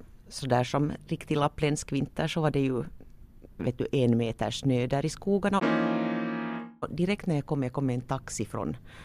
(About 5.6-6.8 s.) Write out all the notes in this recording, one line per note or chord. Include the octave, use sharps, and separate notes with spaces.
E3 F3 A#3 C#4 D#4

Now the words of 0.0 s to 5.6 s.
sådär som riktig lappländsk vinter så var det ju vet du, en meter snö där i skogarna.